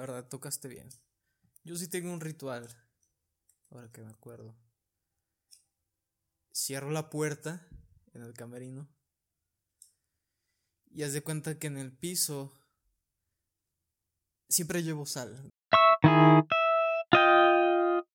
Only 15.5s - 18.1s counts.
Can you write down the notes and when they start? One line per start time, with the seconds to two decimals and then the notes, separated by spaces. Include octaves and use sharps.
15.73 E5 C#6 E6
16.04 D#3 E4 G#4
16.52 E5
17.13 F4 D#5 G5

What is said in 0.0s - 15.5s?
verdad tocaste bien. Yo sí tengo un ritual. Ahora que me acuerdo. Cierro la puerta en el camerino. Y haz de cuenta que en el piso siempre llevo sal,